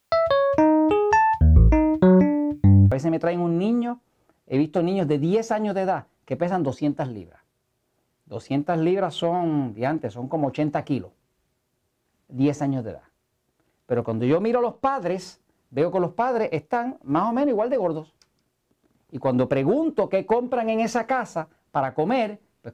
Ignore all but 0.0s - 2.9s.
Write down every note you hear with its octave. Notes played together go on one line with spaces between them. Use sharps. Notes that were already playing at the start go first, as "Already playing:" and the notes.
E5
C#5
D#4
G#4
A5
D#2
A1
D#4
F#3
D4
G2